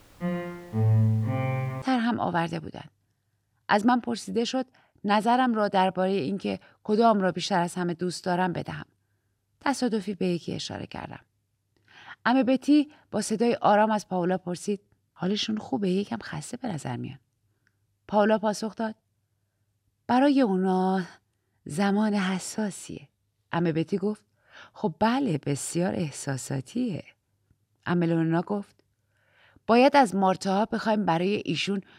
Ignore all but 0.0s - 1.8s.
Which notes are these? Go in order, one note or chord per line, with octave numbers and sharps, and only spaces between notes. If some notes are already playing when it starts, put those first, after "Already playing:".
F3
A2
C3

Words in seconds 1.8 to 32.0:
تر هم آورده بودند. از من پرسیده شد نظرم را درباره اینکه کدام را بیشتر از همه دوست دارم بدهم. تصادفی به یکی اشاره کردم. امه بتی با صدای آرام از پاولا پرسید حالشون خوبه یکم خسته به نظر میان. پاولا پاسخ داد برای اونا زمان حساسیه. امه بتی گفت خب بله بسیار احساساتیه. امه گفت باید از مارتاها بخوایم برای ایشون